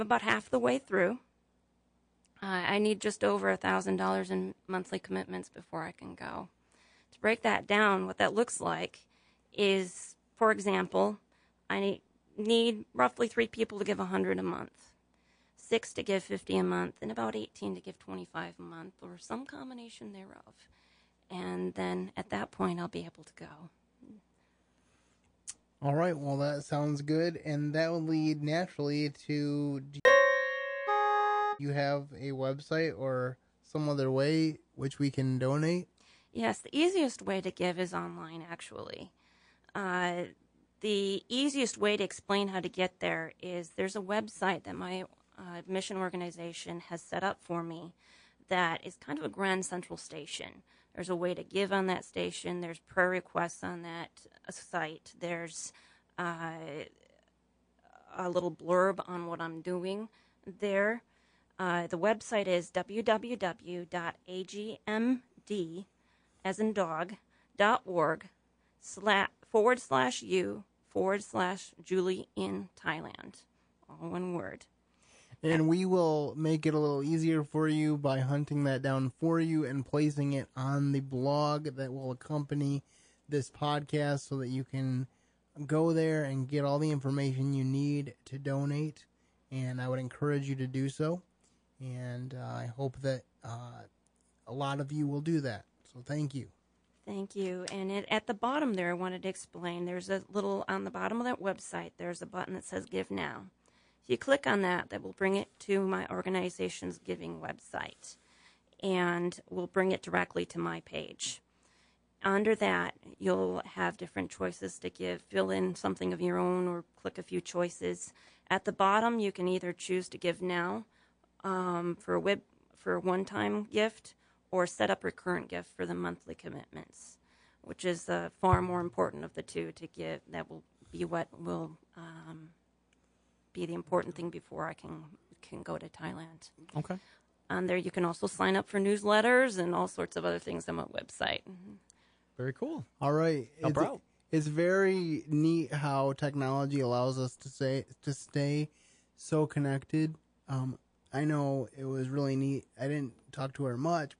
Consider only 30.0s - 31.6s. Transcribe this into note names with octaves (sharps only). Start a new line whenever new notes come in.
C5 C#5 A#6
G#4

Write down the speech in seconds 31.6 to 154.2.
you have a website or some other way which we can donate? Yes, the easiest way to give is online, actually. Uh, the easiest way to explain how to get there is there's a website that my mission organization has set up for me that is kind of a grand central station. There's a way to give on that station. There's prayer requests on that uh, site. There's uh, a little blurb on what I'm doing there. Uh, the website is www.agmd, as in dog, org, forward slash you, forward slash Julie in Thailand. All one word. And we will make it a little easier for you by hunting that down for you and placing it on the blog that will accompany this podcast so that you can go there and get all the information you need to donate. And I would encourage you to do so. And uh, I hope that uh, a lot of you will do that. So thank you. Thank you. And it, at the bottom there, I wanted to explain there's a little, on the bottom of that website, there's a button that says Give Now. If you click on that, that will bring it to my organization's giving website and will bring it directly to my page. Under that, you'll have different choices to give. Fill in something of your own or click a few choices. At the bottom, you can either choose to give now um, for a web for a one-time gift or set up recurrent gift for the monthly commitments, which is uh, far more important of the two to give. That will be what will um, be the important thing before I can can go to Thailand. Okay. On there, you can also sign up for newsletters and all sorts of other things on my website. Very cool. All right. Help it's, her it's very neat how technology allows us to say to stay so connected. Um, I know it was really neat. I didn't talk to her much,